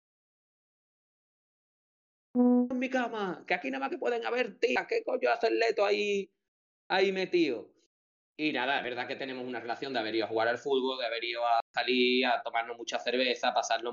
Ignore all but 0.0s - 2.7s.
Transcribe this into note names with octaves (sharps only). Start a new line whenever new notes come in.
B3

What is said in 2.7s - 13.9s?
en mi cama? Que aquí nada más que pueden haber tías. ¿Qué coño hace el leto ahí, ahí metido? Y nada, es verdad que tenemos una relación de haber ido a jugar al fútbol, de haber ido a salir, a tomarnos mucha cerveza, a pasarlo